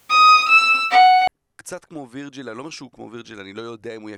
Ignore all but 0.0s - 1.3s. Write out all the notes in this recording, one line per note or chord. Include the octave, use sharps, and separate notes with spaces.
D#6
E6
F#5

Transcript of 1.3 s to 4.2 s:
קצת כמו וירג'יל, אני לא אומר שהוא כמו וירג'יל, אני לא יודע אם הוא יהיה